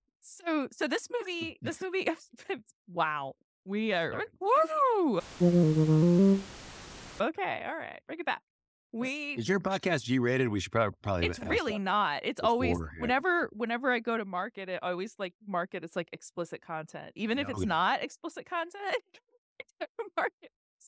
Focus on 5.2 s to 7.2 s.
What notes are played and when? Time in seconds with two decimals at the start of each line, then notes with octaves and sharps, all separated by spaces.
5.40 F3
5.52 F3
5.63 D#3
5.75 D#3
5.87 D#3
6.02 F3
6.19 G3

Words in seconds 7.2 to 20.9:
Okay, all right, bring it back. We Is your podcast G rated? We should probably probably. it's really not. It's always yeah. whenever whenever I go to market it, I always like market it's like explicit content, even if No. it's not explicit content. market